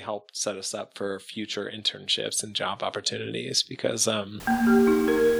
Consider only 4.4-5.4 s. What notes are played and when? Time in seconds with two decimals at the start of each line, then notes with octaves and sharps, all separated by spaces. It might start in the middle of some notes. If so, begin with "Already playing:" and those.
4.47 A#3
4.67 G4
4.87 D#4
5.08 A#4